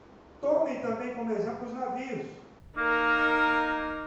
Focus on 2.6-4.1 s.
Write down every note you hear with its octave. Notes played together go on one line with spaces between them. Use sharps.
A#3 D#4 A#4